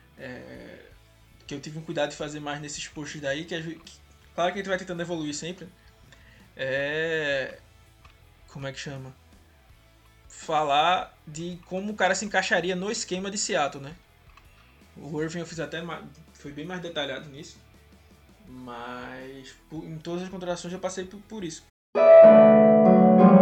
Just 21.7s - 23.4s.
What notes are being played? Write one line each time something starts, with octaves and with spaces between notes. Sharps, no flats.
G#4 B4 D5 E5
D2 E3 A3 B4 D5
F#3
F3 G3 F4 G#4 C#5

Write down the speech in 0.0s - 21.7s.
é, que eu tive um cuidado de fazer mais nesses posts daí, que, que- claro que a gente vai tentando evoluir sempre, é. Como é que chama? Falar de como o cara se encaixaria no esquema de Seattle, né? O Irving eu fiz até mais, foi bem mais detalhado nisso. Mas em todas as contratações eu passei por, por isso.